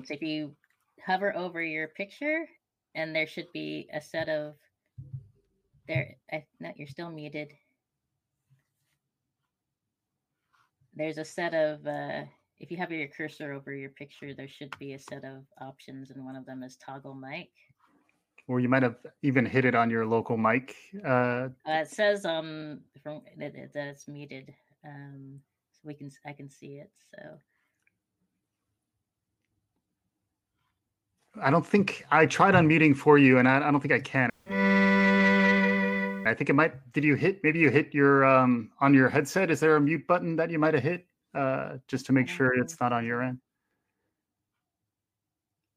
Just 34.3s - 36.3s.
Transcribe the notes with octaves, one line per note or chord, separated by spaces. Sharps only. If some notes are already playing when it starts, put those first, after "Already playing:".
G3 B4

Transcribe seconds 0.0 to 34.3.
So if you hover over your picture, and there should be a set of there. I, no, you're still muted. there's a set of uh, if you have your cursor over your picture, there should be a set of options, and one of them is toggle mic. Or you might have even hit it on your local mic. Uh, uh, it says um from that, that it's muted, um, so we can I can see it. So I don't think I tried unmuting for you, and I, I, don't think I can.